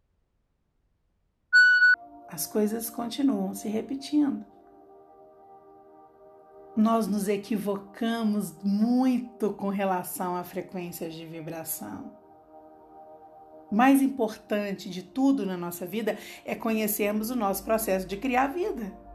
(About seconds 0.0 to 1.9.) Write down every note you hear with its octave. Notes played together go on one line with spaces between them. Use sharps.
F#6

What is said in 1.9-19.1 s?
As coisas continuam se repetindo. Nós nos equivocamos muito com relação a frequências de vibração mais importante de tudo na nossa vida é conhecermos o nosso processo de criar vida.